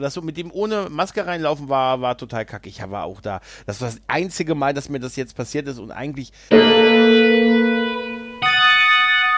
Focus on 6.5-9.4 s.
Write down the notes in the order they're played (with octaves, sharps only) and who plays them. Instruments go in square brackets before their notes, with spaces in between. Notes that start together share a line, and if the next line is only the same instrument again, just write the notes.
[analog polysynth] A#3 [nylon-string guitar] A4 D#5 [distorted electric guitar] B4
[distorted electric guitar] F#5 [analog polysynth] D#6 A6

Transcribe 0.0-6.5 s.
Und das so mit dem ohne Maske reinlaufen war, war total kacke. Ich war auch da. Das war das einzige Mal, dass mir das jetzt passiert ist und eigentlich